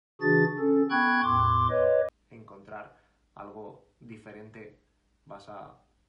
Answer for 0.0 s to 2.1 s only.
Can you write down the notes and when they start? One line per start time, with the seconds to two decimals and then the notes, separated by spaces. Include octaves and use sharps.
0.22 C#3 E3 D4 F#4 G#4 A6
0.59 C#4 A4
0.91 B3 G5 B5 C#6 F#6 G#6
1.23 E2 A2 C6 D6
1.70 B4 C#5 D#5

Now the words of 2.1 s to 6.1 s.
encontrar algo diferente, vas a